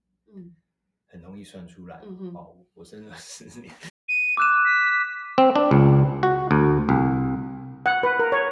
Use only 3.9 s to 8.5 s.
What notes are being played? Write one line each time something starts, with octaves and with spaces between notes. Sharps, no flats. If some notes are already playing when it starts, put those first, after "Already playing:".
D#7
D6 E6 F#6 E7
B6
C4
D4
C#2
F#4
D2
C2
F#5
B4
A#4
C#5